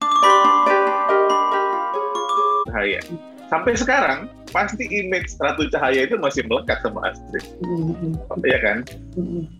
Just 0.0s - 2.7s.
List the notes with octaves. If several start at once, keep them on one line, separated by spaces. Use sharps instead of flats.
D4 D6
D6
C#6
G4 B4 D5 B5
C6
D4
G4 B4 D5
D4
G4 A#4 D#5
D4 B5
G4 A#4 D#5
F4
G#4 C#5
F4 C#6
D6
G#4 C#5